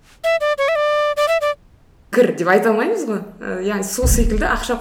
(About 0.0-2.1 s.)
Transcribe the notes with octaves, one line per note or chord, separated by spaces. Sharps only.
E5
D5
C#5
E5
D5
D5
E5
D5